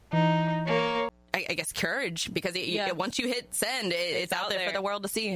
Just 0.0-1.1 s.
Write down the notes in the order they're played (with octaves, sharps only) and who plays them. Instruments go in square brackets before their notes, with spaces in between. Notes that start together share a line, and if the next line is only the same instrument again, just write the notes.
[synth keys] E3 [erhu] D#4
[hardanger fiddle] A#3 [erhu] C#5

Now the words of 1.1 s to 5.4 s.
I, I guess courage because it, Yeah. you, once you hit send, it, it's, out out there, there. for the world to see.